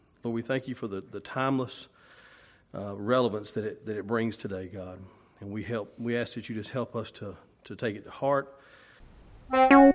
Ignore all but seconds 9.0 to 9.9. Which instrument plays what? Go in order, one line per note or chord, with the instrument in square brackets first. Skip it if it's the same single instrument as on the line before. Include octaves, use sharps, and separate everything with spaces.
[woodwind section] C4
[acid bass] C#4 [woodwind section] F#4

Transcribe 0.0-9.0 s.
Lord, we thank you for the, the timeless uh, relevance that it, that it brings today, God. And we help, we ask that you just help us to, to take it to heart